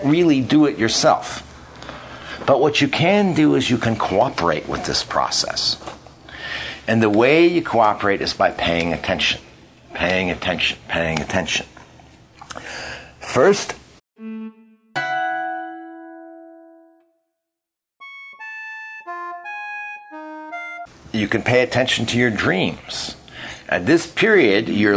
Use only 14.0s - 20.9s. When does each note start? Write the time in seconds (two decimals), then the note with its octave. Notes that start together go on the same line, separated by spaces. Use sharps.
14.18 A3
14.96 E4 F#5
18.01 C#6
18.40 A5
19.07 F4
19.44 G#5
20.12 D#4
20.52 F5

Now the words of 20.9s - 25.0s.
you can pay attention to your dreams. At this period, you're